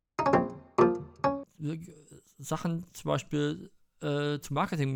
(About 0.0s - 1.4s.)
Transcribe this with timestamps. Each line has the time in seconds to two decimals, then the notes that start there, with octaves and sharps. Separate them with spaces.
0.19 D#4
0.26 C#4
0.33 A#1 C4
0.79 A#2 F3
1.24 C#4